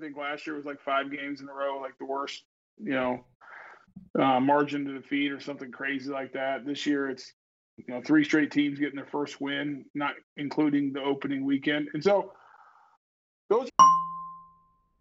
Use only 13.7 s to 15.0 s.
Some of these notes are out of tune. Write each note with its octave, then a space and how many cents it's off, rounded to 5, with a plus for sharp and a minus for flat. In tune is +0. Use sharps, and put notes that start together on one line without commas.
C6 +0